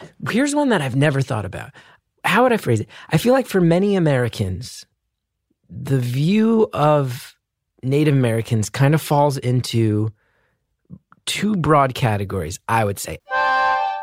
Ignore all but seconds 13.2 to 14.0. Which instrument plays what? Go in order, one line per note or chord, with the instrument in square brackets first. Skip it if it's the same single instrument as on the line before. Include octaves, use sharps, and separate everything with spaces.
[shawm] C5 [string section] D5 G5 A5